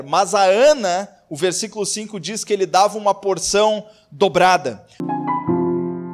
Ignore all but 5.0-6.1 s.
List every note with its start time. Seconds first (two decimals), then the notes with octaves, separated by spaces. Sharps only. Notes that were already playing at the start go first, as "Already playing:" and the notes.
Already playing: D3 F3 C4
5.09 G#5
5.27 B5
5.47 C3 F3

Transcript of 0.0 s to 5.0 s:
Mas a Ana, o versículo 5 diz que ele dava uma porção dobrada